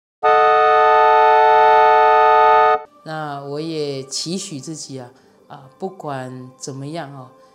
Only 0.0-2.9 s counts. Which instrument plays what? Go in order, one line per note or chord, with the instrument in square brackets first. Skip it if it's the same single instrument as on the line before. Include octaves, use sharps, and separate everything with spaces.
[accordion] A4 D#5 F#5 A5 D#6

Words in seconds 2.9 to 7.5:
那我也期许自己啊啊，不管怎么样啊，